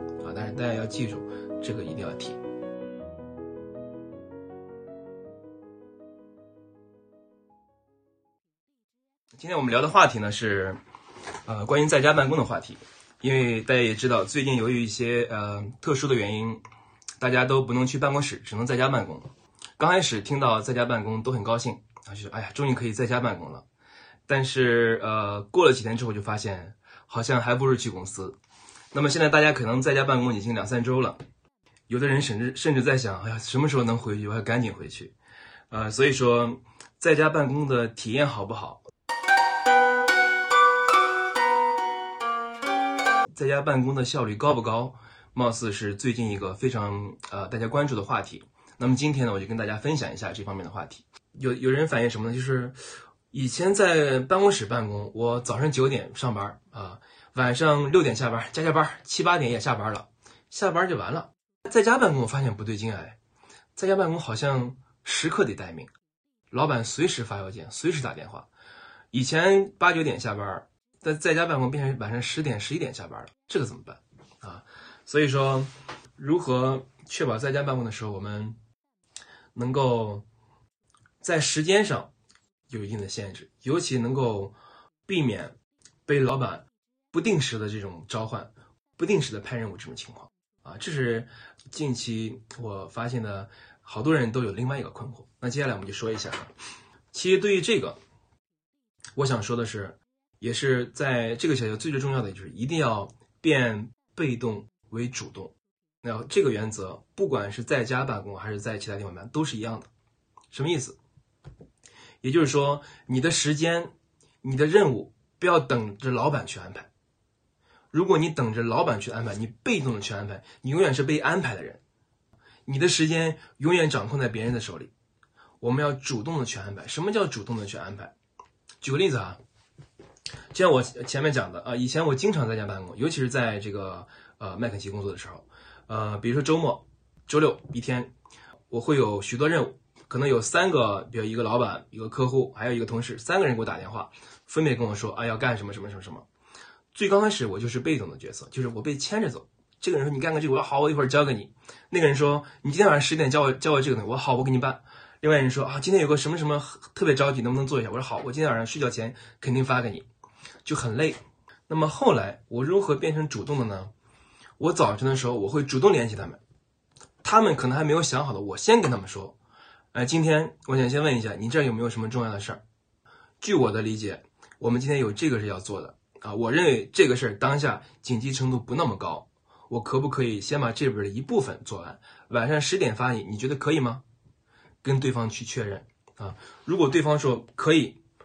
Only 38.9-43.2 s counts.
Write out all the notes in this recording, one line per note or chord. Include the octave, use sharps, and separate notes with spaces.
A#5
F#4 G5
A#5
B3 G5
F#4 F#5
B3 D6
E6
F#4 D6
B3 A#5
F#4
A#3
C#4 G4
F#5
A#3 G5